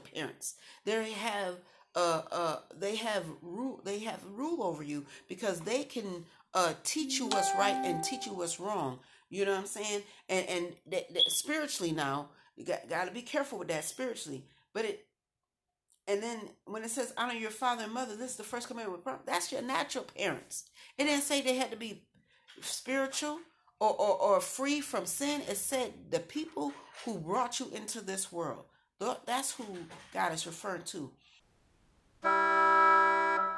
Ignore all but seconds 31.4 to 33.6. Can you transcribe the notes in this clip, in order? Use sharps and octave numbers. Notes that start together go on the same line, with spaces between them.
G3 E4